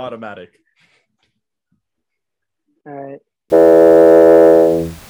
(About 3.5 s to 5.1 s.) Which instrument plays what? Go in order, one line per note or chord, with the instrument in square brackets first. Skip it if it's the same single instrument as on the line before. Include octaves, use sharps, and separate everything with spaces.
[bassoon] E2